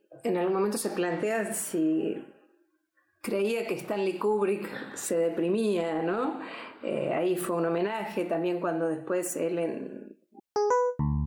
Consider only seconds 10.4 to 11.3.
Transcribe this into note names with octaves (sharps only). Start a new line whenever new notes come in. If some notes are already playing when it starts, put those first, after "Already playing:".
G#4
B4
D2